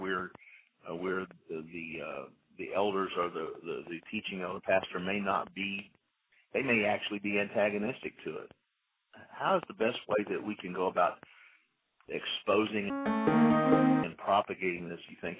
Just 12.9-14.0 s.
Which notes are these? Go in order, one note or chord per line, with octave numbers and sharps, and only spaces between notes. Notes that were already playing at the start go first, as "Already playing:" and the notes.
Already playing: C#4
A3
D#3 A#3
D#4
C4
D#3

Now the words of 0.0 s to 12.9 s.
we're uh, where the the, uh, the elders or the, the the teaching of the pastor may not be, they may actually be antagonistic to it. How is the best way that we can go about exposing